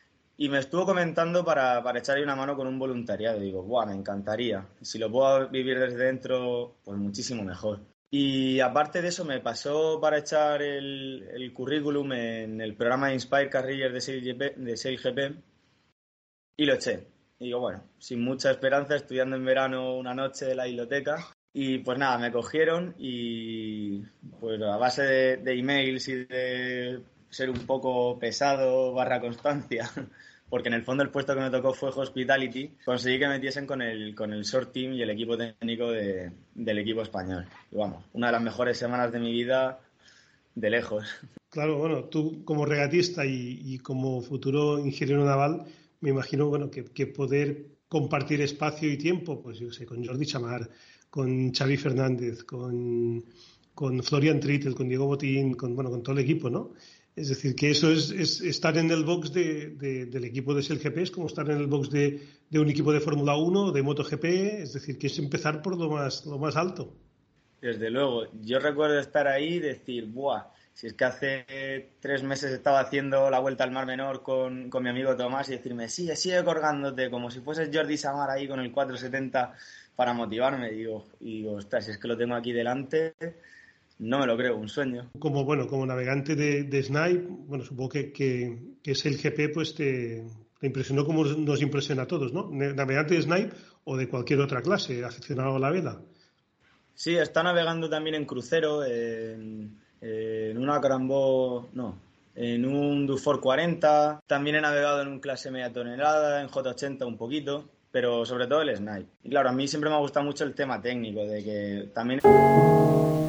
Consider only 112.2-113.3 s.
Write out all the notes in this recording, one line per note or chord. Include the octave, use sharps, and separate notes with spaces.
F#1 G#4
D#3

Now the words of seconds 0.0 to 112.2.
Y me estuvo comentando para, para echarle una mano con un voluntariado. Digo, guau, me encantaría. Si lo puedo vivir desde dentro, pues muchísimo mejor. Y aparte de eso, me pasó para echar el, el currículum en el programa Inspire Carriers de SailGP, de GP y lo eché. Y digo, bueno, sin mucha esperanza, estudiando en verano una noche de la biblioteca. Y pues nada, me cogieron y pues a base de, emails y de ser un poco pesado barra constancia, porque en el fondo el puesto que me tocó fue Hospitality, conseguí que metiesen con el, con el short team y el equipo técnico del equipo español. Y vamos, una de las mejores semanas de mi vida de lejos. Claro, bueno, tú como regatista y, y como futuro ingeniero naval, me imagino bueno, que, poder compartir espacio y tiempo, pues yo sé, con Jordi Chamar, con Xavi Fernández, con, con Florian Trittel, con Diego Botín, con, bueno, con todo el equipo, ¿no? Es decir, que eso es, estar en el box de, del equipo de SLGP, es como estar en el box de, un equipo de Fórmula 1, de MotoGP, es decir, que es empezar por lo más, lo más alto. Desde luego, yo recuerdo estar ahí y decir, ¡buah! Si es que hace tres meses estaba haciendo la vuelta al Mar Menor con, mi amigo Tomás y decirme, sigue, sigue colgándote, como si fueses Jordi Samar ahí con el 470 para motivarme. Digo, y digo, ostras, si es que lo tengo aquí delante, no me lo creo, un sueño. Como, bueno, como navegante de, de Snipe, bueno, supongo que, que, es el GP, pues te, impresionó como nos impresiona a todos, ¿no? Navegante de Snipe o de cualquier otra clase, aficionado a la vela. Sí, está navegando también en crucero, en en una Carambó, no, en un Dufour 40, también he navegado en un clase media tonelada, en J80 un poquito, pero sobre todo el Snipe. Y claro, a mí siempre me ha gustado mucho el tema técnico, de que también